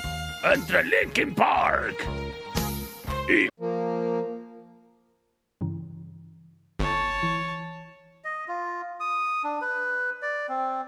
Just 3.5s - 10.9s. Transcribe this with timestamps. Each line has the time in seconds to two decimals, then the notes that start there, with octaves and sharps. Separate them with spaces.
3.60 F3 A#3
5.61 G2 C#3 E3
6.79 G1 C#5 A5
7.23 E3
8.24 D#5
8.48 F4
9.00 D#6
9.44 D4
9.61 B4
10.22 D5
10.49 C4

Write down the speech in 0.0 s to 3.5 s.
entre Linkin Park y